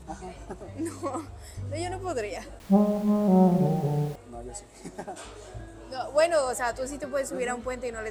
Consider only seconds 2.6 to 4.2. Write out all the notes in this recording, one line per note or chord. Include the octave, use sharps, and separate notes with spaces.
G3
G#3
G#3
F#3
F3
D3
D#3
C#3
D3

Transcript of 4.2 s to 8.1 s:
No, yo sí. No, bueno, o sea, tú sí te puedes subir a un puente y no le